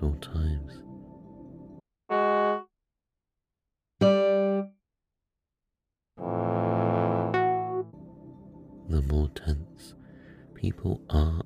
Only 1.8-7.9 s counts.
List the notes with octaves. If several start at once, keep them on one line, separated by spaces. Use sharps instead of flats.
G#3 F#4
G3 D5
F2 A2 E3
F#4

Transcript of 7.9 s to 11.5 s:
The more tense people are